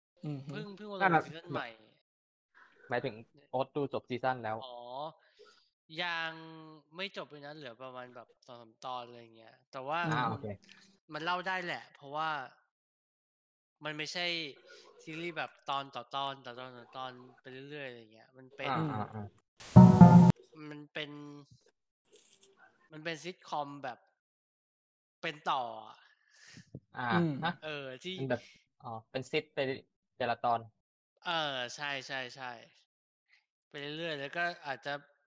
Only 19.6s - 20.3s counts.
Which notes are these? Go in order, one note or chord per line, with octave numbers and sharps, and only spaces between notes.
B2 F#3
F3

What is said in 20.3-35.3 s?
มันเป็นมันเป็นซิทคอมแบบเป็นต่ออะอ่าอืมฮะเออที่มันแบบอ๋อเป็นซิทไปแต่ละตอนเออใช่ใช่ใช่ไปเรื่อยๆแล้วก็อาจจะ